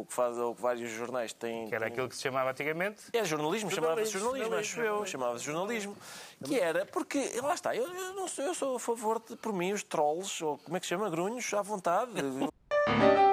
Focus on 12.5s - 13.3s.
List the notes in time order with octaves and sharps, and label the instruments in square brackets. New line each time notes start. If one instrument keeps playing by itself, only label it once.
[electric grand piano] D5
D2 A2 A#3 B3
C#4 D4 G4 D5 D#5
G4 G5 E6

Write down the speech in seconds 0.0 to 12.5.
o que, faz, ou o que vários jornais têm. Que era têm- aquilo que se chamava antigamente. É jornalismo, chamava-se Jornalismo, jornalismo, acho eu. Chamava-se jornalismo. Que era, porque, lá está, eu, eu não sou, eu sou a favor de, por mim, os trolls, ou como é que se chama, grunhos, à vontade.